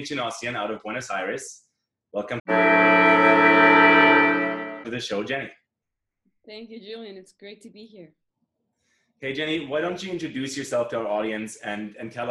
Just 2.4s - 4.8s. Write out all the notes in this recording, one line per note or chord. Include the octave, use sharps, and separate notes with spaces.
C2 A2 F#3 D4 G4 E5